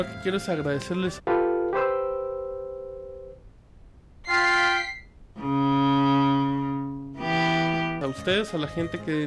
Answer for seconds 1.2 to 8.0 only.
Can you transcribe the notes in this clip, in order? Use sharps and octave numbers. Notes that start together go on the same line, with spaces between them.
F4 G4 A4 B4 F5
G4 B4 C5 E6
F4 F5 G5 B6 C7
C#3
E3 B3 G4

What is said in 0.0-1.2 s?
que quiero es agradecerles